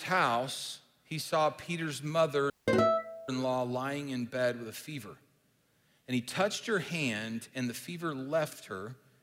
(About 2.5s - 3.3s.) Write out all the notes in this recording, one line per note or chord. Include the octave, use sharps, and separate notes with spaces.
C5
F#4
E5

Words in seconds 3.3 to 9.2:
in law lying in bed with a fever. And he touched her hand, and the fever left her,